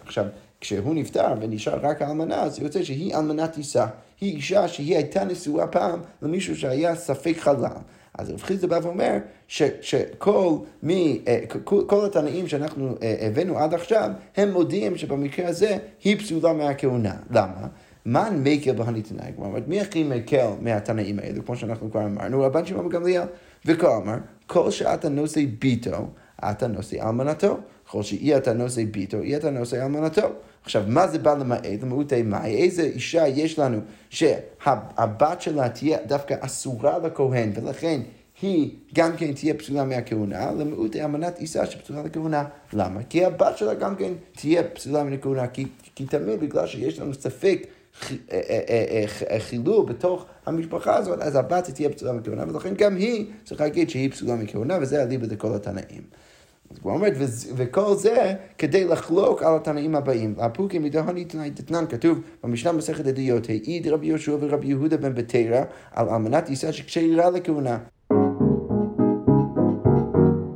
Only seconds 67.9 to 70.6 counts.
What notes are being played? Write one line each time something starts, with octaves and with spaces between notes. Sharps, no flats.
G#2 F#3 C#4 F#4
D#2 C#3 G#3
A#1 A#2 G#3
B2 G#3 D#4 G#4
C#2 C#3 G#3 D#4
G#2 F3 B3 D#4 G#4
C#2 C#3 F#3 A#3
F#2 D#3 F#3 A#3